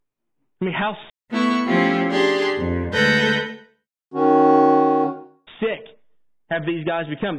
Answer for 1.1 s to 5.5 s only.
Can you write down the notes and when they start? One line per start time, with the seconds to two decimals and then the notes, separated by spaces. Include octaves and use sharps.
1.31 A3 B3 E4 C#6
1.66 F3 A3 C#4 E4 F4 G4
2.10 D4 G4 G#4 C6
2.57 F2
2.93 D2 G#3 A4 B4 G6 A#6
4.14 D#3 C#4 F#4